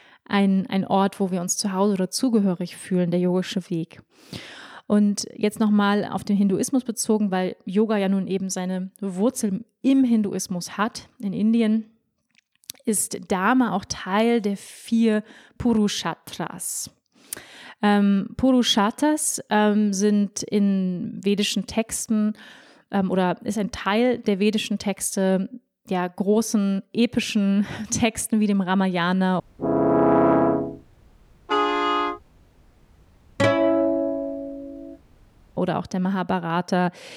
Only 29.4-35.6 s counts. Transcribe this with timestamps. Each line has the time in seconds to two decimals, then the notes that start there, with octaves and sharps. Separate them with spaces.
29.62 F2 C#3 G#3 B3 E4
31.50 D4 F4 G#4
33.40 C#4 E4